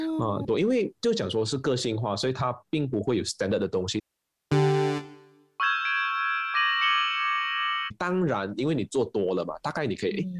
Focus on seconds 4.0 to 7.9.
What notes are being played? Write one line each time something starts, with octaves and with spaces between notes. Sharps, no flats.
D3 G4
C#6 E6 F6 G6 G#6 E7
D7
D6 A#6 D#7 F#7
C#7 E7 F#7 G7